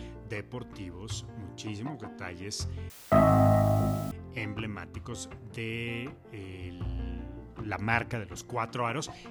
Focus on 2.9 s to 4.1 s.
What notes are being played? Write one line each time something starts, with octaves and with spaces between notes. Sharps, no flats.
G#1 D#5 E5